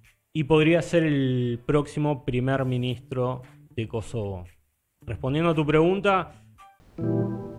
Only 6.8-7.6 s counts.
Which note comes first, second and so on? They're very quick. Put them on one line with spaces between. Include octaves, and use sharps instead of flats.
E3 A#2 G3